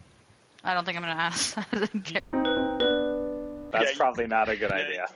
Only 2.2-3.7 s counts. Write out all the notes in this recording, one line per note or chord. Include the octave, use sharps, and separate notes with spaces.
C4 D#4
B4
C4 D#4
B3 D4 B4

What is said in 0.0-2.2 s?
I don't think I'm going to ask that. in.